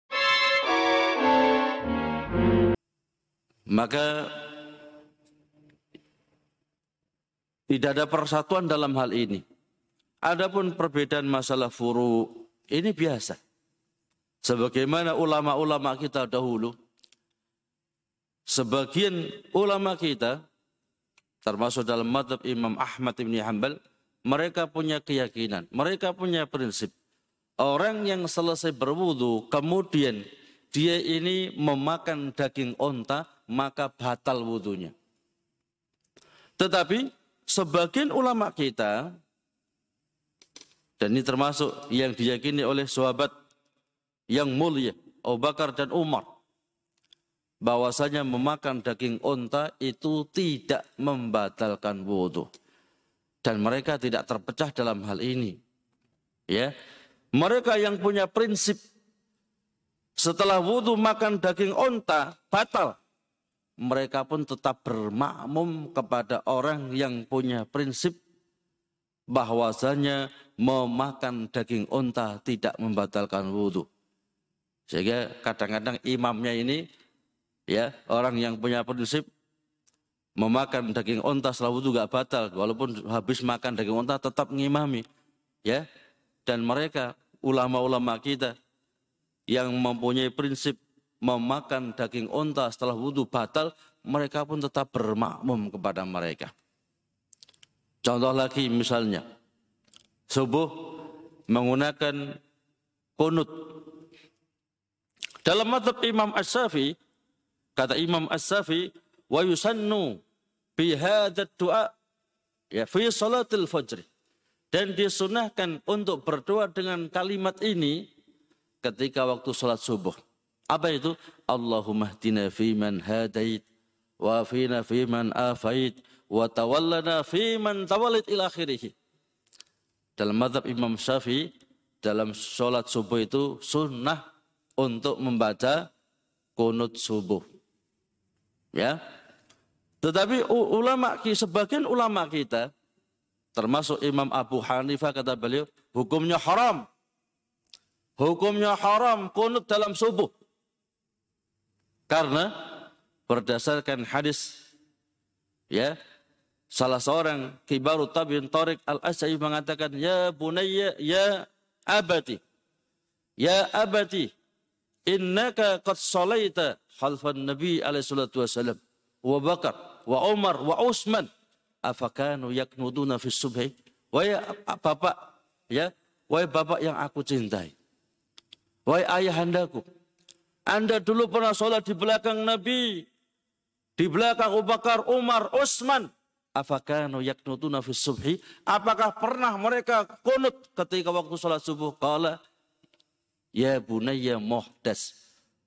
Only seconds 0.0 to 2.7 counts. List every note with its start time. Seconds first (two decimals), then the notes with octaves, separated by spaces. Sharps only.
0.12 C#5 C6 E6 A6 C7
0.65 E4 F#4 A#4 C#5 D6
1.18 C4 D4 E4 A4 C#5
1.83 D#2 A#3 C#4
2.29 G1 F3 F#3 A3 A#3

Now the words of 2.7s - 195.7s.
maka tidak ada persatuan dalam hal ini. Adapun perbedaan masalah furu ini biasa. Sebagaimana ulama-ulama kita dahulu, sebagian ulama kita, termasuk dalam madhab Imam Ahmad bin Hanbal, mereka punya keyakinan, mereka punya prinsip. Orang yang selesai berwudu, kemudian dia ini memakan daging onta, maka batal wudhunya. Tetapi sebagian ulama kita dan ini termasuk yang diyakini oleh sahabat yang mulia, Abu Bakar dan Umar. Bahwasanya memakan daging onta itu tidak membatalkan wudhu. Dan mereka tidak terpecah dalam hal ini. Ya, Mereka yang punya prinsip setelah wudhu makan daging onta batal. Mereka pun tetap bermakmum kepada orang yang punya prinsip bahwasanya memakan daging unta tidak membatalkan wudhu. Sehingga kadang-kadang imamnya ini ya orang yang punya prinsip memakan daging unta setelah wudhu gak batal walaupun habis makan daging unta tetap ngimami ya dan mereka ulama-ulama kita yang mempunyai prinsip memakan daging unta setelah wudhu batal mereka pun tetap bermakmum kepada mereka Contoh lagi misalnya, subuh menggunakan kunut. Dalam madhab Imam As-Safi, kata Imam As-Safi, wa yusannu bi du'a ya fi salatil fajr. Dan disunahkan untuk berdoa dengan kalimat ini ketika waktu salat subuh. Apa itu? Allahumma hdina fi man hadait wa fina fi man afait wa tawallana fi man tawalid ila akhirih. Dalam madhab Imam Syafi'i, dalam sholat subuh itu sunnah untuk membaca kunut subuh. Ya. Tetapi ulama sebagian ulama kita termasuk Imam Abu Hanifah kata beliau hukumnya haram. Hukumnya haram kunut dalam subuh. Karena berdasarkan hadis ya Salah seorang kibaru tabi'in Tariq Al-Asai mengatakan, Ya bunayya, ya abati, ya abati, innaka qad salaita khalfan Nabi alaihi salatu wasallam, wa Bakar, wa Umar, wa Utsman, afakanu yaknuduna fi subhi? Wahai bapak, ya, wahai bapak yang aku cintai. Wahai ayahandaku, Anda dulu pernah sholat di belakang Nabi, di belakang Abu Bakar, Umar, Utsman, subhi? Apakah pernah mereka kunut ketika waktu sholat subuh? Kala, ya bunayya muhdas.